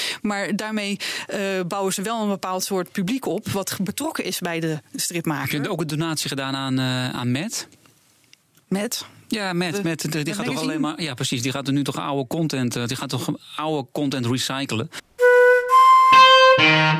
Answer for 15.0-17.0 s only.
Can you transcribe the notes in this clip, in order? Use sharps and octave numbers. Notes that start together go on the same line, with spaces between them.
B4
C6
C5
D#3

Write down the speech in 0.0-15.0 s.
Maar daarmee bouwen ze wel een bepaald soort publiek op. Wat betrokken is bij de Heb stripmaker. je ook een donatie gedaan aan, aan Matt? Met Ja, met, De- met, die de gaat toch alleen maar. Ja, precies. Die gaat er nu toch oude content. eh, Die gaat toch oude content recyclen.